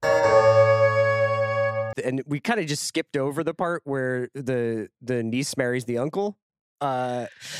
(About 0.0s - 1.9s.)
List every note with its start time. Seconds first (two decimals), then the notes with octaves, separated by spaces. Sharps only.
0.03 D#3 C#5
0.23 A2 C#5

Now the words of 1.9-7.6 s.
The, and we kind of just skipped over the part where the the niece marries the uncle, uh,